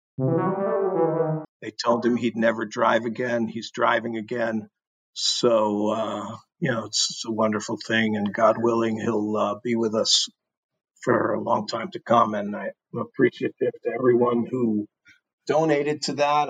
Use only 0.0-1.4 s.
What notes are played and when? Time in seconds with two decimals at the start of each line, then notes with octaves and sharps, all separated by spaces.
0.18 C3
0.28 E3
0.38 F#3
0.46 G3
0.57 G3
0.66 A3
0.76 G3
0.86 F#3
0.95 E3
1.05 D#3
1.14 E3
1.22 D#3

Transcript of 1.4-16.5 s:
They told him he'd never drive again. He's driving again. So, uh, you know, it's, it's, a wonderful thing. And God willing, he'll uh, be with us for a long time to come. And I'm appreciative to everyone who donated to that.